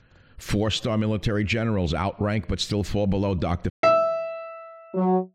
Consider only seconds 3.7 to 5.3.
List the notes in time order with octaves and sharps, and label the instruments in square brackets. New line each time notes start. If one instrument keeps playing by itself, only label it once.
[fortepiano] E5
[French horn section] F#3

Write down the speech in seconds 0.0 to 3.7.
Four-star military generals outrank but still fall below Dr.